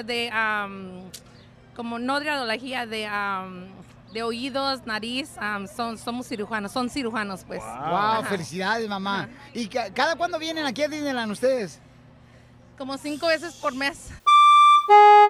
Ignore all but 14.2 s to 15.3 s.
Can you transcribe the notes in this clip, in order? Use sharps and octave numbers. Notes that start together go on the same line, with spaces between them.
D6
G#4